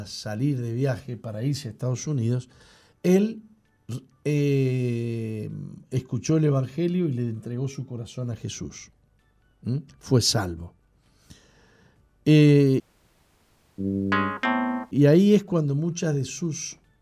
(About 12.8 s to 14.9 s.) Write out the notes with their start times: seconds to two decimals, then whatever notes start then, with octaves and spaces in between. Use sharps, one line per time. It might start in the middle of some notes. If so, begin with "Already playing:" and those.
13.79 G2
14.12 G#3 C#4
14.43 A2 B3 C4